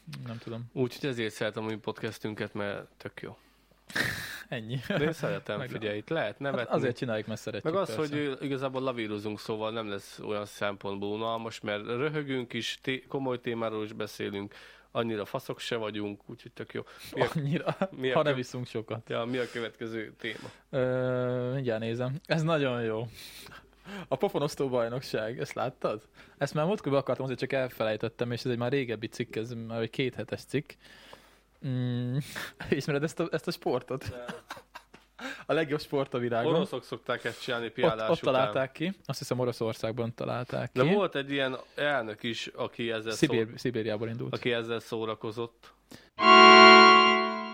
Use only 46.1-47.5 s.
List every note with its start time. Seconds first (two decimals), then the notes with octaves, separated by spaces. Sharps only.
46.22 A3 E4 F#4 C6 C#6 F6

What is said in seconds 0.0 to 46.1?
Nem tudom. Úgyhogy ezért szeretem a mi podcastünket, mert tök jó. Ennyi. De én szeretem, Meg- figyelj, itt lehet Hát nevetni. azért csináljuk, mert szeretjük. meg az, persze. hogy igazából lavírozunk, szóval nem lesz olyan szempontból unalmas, mert röhögünk is, té- komoly témáról is beszélünk, annyira faszok se vagyunk, úgyhogy tök jó. Mi a, Annyira, mi a ha nem viszunk sokat. ja, mi a következő téma? Ö, mindjárt nézem. Ez nagyon jó. A pofonosztó bajnokság, ezt láttad? Ezt már múltkor be akartam, azért csak elfelejtettem, és ez egy már régebbi cikk, ez már egy két hetes cikk. Mm, ismered ezt a, ezt a sportot? A legjobb sport a világon. Oroszok szokták ezt csinálni ott, piálás ott után. találták ki. Azt hiszem Oroszországban találták ki. De volt egy ilyen elnök is, aki ezzel, Szibér, szó, Szibériából indult. aki ezzel szórakozott.